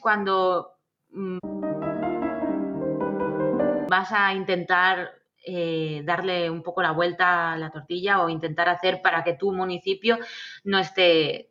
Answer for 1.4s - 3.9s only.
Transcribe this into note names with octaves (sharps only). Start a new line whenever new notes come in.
G3 D#4 D#5
D#4 D#5
D#3
E4 E5
A#3
F4 F5
C#4 E4 E5
D#4 D#5
G3
D#3
C5
G3 B4
B4
D#3
C5
B3
D4 D5